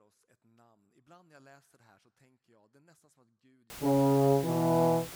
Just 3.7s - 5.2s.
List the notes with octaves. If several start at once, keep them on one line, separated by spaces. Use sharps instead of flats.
C#3
B2 E3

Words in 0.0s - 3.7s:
oss ett namn. Ibland när jag läser det här så tänker jag det är nästan som att Gud